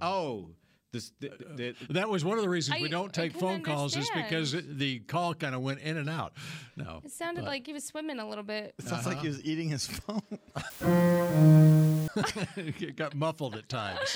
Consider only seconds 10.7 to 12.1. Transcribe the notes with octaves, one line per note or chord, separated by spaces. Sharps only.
F3
D#3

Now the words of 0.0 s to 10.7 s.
Oh, this the, the, That was one of the reasons I- we don't take can phone calls is because the call kind of went in and out. No, it sounded but like he was swimming a little bit. It Sounds like he was eating his phone.